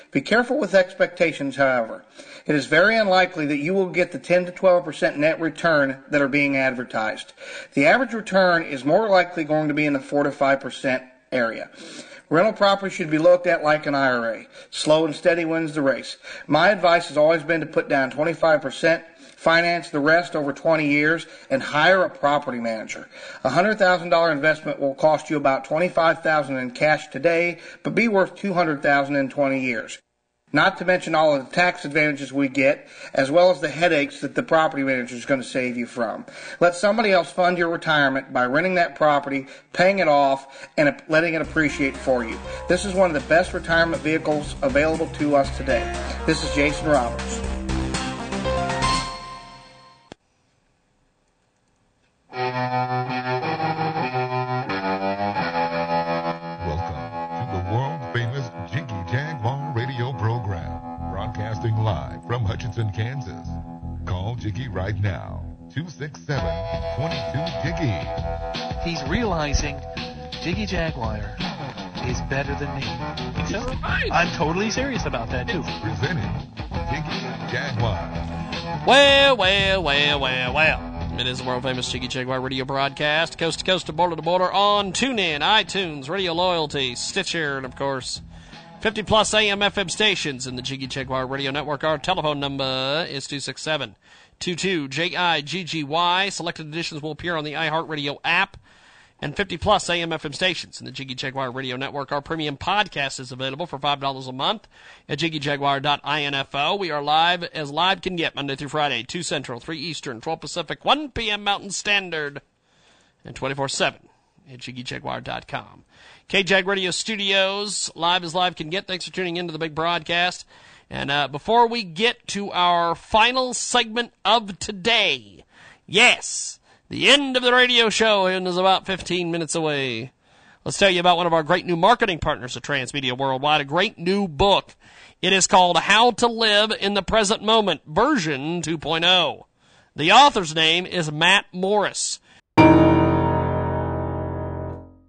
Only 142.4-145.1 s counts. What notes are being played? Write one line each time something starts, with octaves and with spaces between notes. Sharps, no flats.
F1 E3 D#4 A#5 D7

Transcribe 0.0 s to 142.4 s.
Be careful with expectations, however. It is very unlikely that you will get the 10 to 12% net return that are being advertised. The average return is more likely going to be in the 4 to 5% area. Rental property should be looked at like an IRA. Slow and steady wins the race. My advice has always been to put down 25%, finance the rest over 20 years, and hire a property manager. A $100,000 investment will cost you about 25,000 in cash today, but be worth 200,000 in 20 years. Not to mention all of the tax advantages we get, as well as the headaches that the property manager is going to save you from. Let somebody else fund your retirement by renting that property, paying it off, and letting it appreciate for you. This is one of the best retirement vehicles available to us today. This is Jason Roberts. Live from Hutchinson, Kansas. Call Jiggy right now, 267 22 Jiggy. He's realizing Jiggy Jaguar is better than me. So, I'm totally serious about that too. Presenting Jiggy Jaguar. Well, well, well, well, well. It is the world famous Jiggy Jaguar radio broadcast, coast to coast to border to border on TuneIn, iTunes, Radio Loyalty, Stitcher, and of course, 50 plus AM FM stations in the Jiggy Jaguar radio network. Our telephone number is 267 22 J-I-G-G-Y. Selected editions will appear on the iHeartRadio app and 50 plus AM FM stations in the Jiggy Jaguar radio network. Our premium podcast is available for $5 a month at jiggyjaguar.info. We are live as live can get Monday through Friday, 2 Central, 3 Eastern, 12 Pacific, 1 p.m. Mountain Standard, and 24-7 at jiggyjaguar.com. KJAG Radio Studios, live as live can get. Thanks for tuning in to the big broadcast. And uh, before we get to our final segment of today, yes, the end of the radio show is about 15 minutes away. Let's tell you about one of our great new marketing partners at Transmedia Worldwide, a great new book. It is called How to Live in the Present Moment, version 2.0. The author's name is Matt Morris.